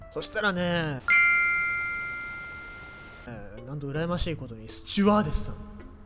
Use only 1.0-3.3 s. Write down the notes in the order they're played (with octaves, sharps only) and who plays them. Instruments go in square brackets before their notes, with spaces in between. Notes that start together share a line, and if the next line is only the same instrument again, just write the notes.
[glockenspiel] F6 C7 D7